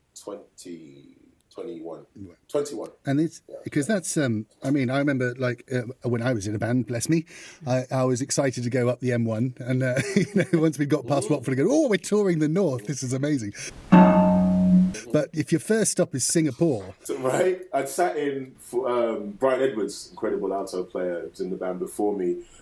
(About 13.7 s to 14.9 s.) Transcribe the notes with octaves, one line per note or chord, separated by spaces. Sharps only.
F#2 F#3 D#4 A5